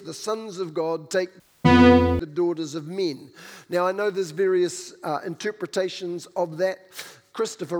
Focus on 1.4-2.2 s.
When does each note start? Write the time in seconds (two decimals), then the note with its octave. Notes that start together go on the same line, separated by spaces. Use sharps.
1.64 F2 B3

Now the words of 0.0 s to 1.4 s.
The sons of God God take